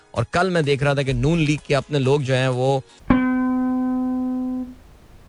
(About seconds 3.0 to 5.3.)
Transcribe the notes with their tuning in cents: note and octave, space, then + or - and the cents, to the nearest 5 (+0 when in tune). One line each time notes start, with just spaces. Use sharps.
C4 -45